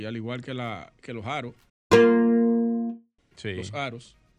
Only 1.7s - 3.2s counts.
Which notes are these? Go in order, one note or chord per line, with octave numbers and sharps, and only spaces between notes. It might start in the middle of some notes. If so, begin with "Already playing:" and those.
A#3 F4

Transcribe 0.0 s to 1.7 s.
Al igual que, la, que los aros.